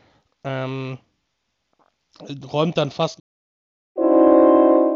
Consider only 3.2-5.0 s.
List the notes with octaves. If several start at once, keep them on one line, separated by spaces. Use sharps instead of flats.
C#4 D#4 E4 F#4 C5 D5